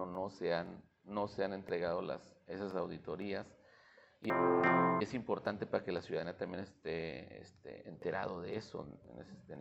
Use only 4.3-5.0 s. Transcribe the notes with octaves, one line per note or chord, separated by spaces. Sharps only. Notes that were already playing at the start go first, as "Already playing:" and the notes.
Already playing: F2 A2 C3 F3 C4
C3 F3 C4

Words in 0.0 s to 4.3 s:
no se han, no se han entregado las, esas auditorías y